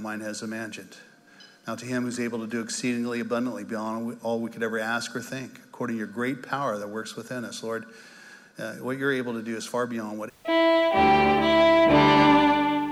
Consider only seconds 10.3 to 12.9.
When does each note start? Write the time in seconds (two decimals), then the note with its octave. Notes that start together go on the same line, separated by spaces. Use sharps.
10.45 E4
10.92 D2 D3 G3 G4
11.40 E4
11.87 D2 D3 G3 D4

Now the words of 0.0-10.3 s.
mind has imagined. Now, to him who's able to do exceedingly abundantly beyond all we could ever ask or think, according to your great power that works within us, Lord, uh, what you're able to do is far beyond what